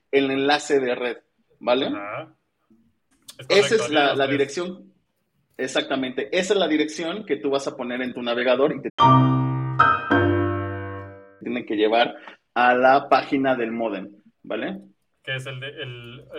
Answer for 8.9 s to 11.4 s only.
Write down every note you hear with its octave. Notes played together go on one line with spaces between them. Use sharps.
C2 A#5 D6 G7
D#6 E6 F#6 G6
G2 F4 G6